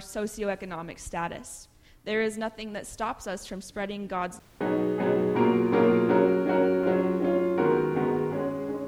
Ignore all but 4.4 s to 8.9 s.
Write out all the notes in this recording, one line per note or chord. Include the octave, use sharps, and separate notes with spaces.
B2 F#3 B3 D#4 G#4
B2 F#3 B3 D#4 G#4
B2 F#3 A#3 F4 A#4
B2 F#3 A#3 F4 A#4
F#3 C#4 F#4 A#4
F#3 C#4 F#4 A#4
F#3 C#4 F4
F#3 C#4 F4
D#3 G#3 B3 F#4 A#4
D#3 G#3 B3 F#4 A#4
G#3 C#4 G#4
G#3 C#4 G#4